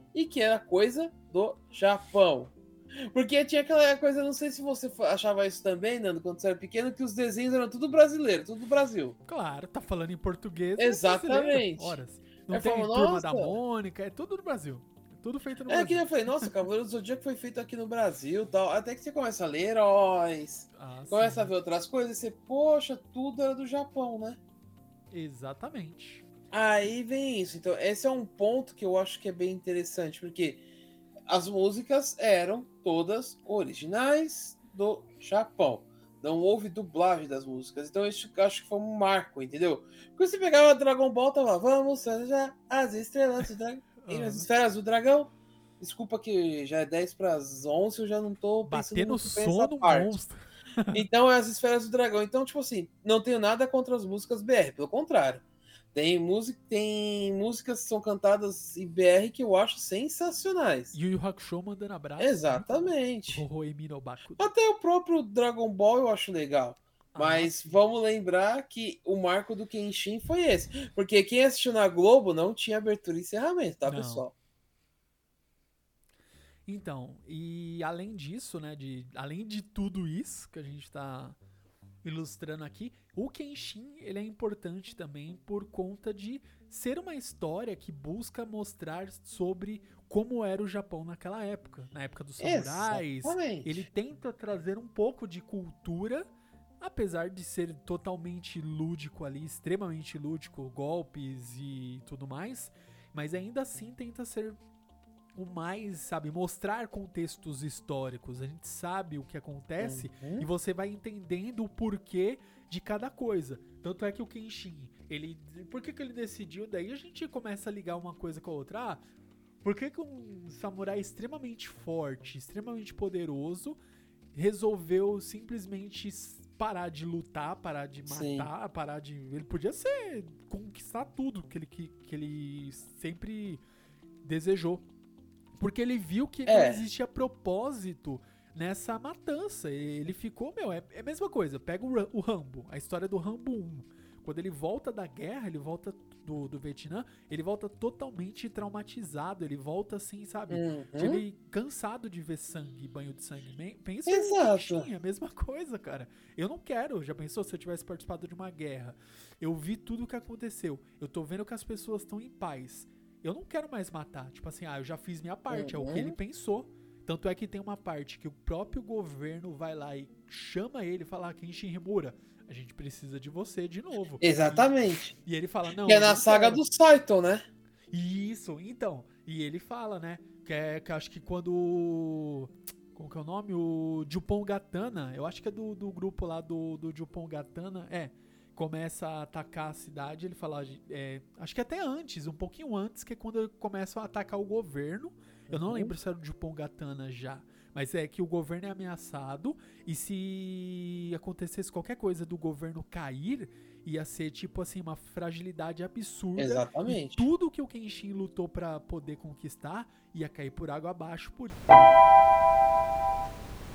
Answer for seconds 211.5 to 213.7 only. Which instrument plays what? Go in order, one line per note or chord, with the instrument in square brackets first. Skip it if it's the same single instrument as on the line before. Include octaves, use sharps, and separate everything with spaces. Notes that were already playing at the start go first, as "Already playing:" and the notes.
[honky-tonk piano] E5 G5 B5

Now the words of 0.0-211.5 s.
e que era coisa do Japão. Porque tinha aquela coisa, não sei se você achava isso também, Nando, quando você era pequeno, que os desenhos eram tudo brasileiro, tudo do Brasil. Claro, tá falando em português. é Exatamente. Horas. Não Eu tem falo, turma nossa. da Mônica, é tudo do Brasil. Tudo feito no É que Brasil. eu falei, nossa, Cavaleiro do Zodíaco foi feito aqui no Brasil tal. Até que você começa a ler heróis, Ah, começa sim. a ver outras coisas, e você, poxa, tudo era do Japão, né? Exatamente. Aí vem isso. Então, esse é um ponto que eu acho que é bem interessante, porque as músicas eram todas originais do Japão. Não houve dublagem das músicas. Então, isso eu acho que foi um marco, entendeu? Porque você pegava Dragon Ball, tava, vamos já as estrelas do dragão. As esferas do dragão. Desculpa que já é 10 para as 11, eu já não tô pensando Bater no sono monstro. Então é as esferas do dragão. Então, tipo assim, não tenho nada contra as músicas BR, pelo contrário. Tem, música, tem músicas que são cantadas em BR que eu acho sensacionais. Yu Yu Hakusho mandando abraço. Exatamente. Até o próprio Dragon Ball eu acho legal. Ah, Mas vamos lembrar que o marco do Kenshin foi esse. Porque quem assistiu na Globo não tinha abertura e encerramento, tá, Não. pessoal? Então, e além disso, né, de, além de tudo isso que a gente tá ilustrando aqui, o Kenshin, ele é importante também por conta de ser uma história que busca mostrar sobre como era o Japão naquela época, na época dos samurais. Exatamente. Ele tenta trazer um pouco de cultura, apesar de ser totalmente lúdico ali, extremamente lúdico, golpes e tudo mais, mas ainda assim tenta ser o mais, sabe, mostrar contextos históricos. A gente sabe o que acontece Uhum. e você vai entendendo o porquê de cada coisa. Tanto é que o Kenshin, ele. Por que, que ele decidiu? Daí a gente começa a ligar uma coisa com a outra. Ah, por que, que um samurai extremamente forte, extremamente poderoso, resolveu simplesmente parar de lutar, parar de Sim. matar, parar de. Ele podia ser. conquistar tudo que ele, que, que ele sempre desejou. Porque ele viu que não É. existia propósito nessa matança. Ele ficou, meu, é, é a mesma coisa. Pega o, o Rambo, a história do Rambo 1. Quando ele volta da guerra, ele volta do, do Vietnã, ele volta totalmente traumatizado. Ele volta assim, sabe? Uhum. Ele cansado de ver sangue, banho de sangue. Pensa Exato. é a mesma coisa, cara. Eu não quero. Já pensou se eu tivesse participado de uma guerra? Eu vi tudo o que aconteceu. Eu tô vendo que as pessoas estão em paz. Eu não quero mais matar. Tipo assim, ah, eu já fiz minha parte. É o Uhum. que ele pensou. Tanto é que tem uma parte que o próprio governo vai lá e chama ele e fala: ah, Kenshin Himura, a gente precisa de você de novo. Exatamente. E, e ele fala: não. Que é na saga quero. do Saito, né? Isso, então. E ele fala, né? Que é que acho que quando. Como que é o nome? O Jupon Gatana. Eu acho que é do, do grupo lá do, do Jupon Gatana. É começa a atacar a cidade, ele fala, é, acho que até antes, um pouquinho antes, que é quando começam a atacar o governo. Eu não uhum. lembro se era o Jupongatana já, mas é que o governo é ameaçado e se acontecesse qualquer coisa do governo cair, ia ser tipo assim uma fragilidade absurda. Exatamente. E tudo que o Kenshin lutou para poder conquistar ia cair por água abaixo, por